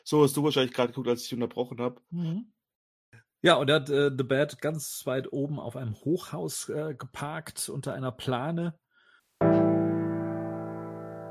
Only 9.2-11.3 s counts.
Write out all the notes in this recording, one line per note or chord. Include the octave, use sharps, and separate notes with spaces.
A2 E3 G3